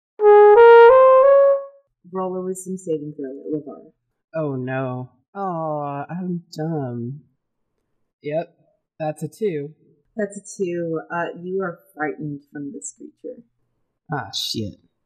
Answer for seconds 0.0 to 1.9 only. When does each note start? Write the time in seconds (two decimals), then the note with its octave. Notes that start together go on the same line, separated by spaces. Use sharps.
0.22 G#4
0.56 A#4
0.90 C5
1.24 C#5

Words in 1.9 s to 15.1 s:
roll a wisdom saving throw, Lavar. Oh no. Oh, I'm dumb. Yep, that's a two. That's a two. Uh, you are frightened from this creature Ah, shit.